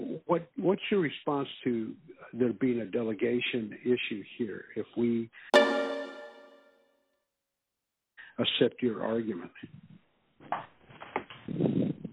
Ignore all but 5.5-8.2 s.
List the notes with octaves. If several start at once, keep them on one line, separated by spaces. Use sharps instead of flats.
C#4 A#4 D5